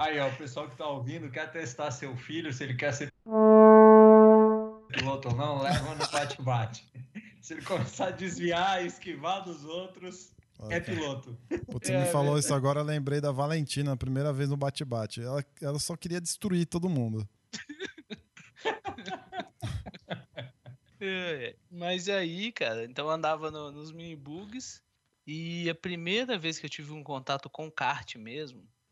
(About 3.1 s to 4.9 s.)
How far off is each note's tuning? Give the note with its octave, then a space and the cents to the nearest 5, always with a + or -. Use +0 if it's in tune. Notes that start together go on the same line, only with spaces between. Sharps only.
A3 -15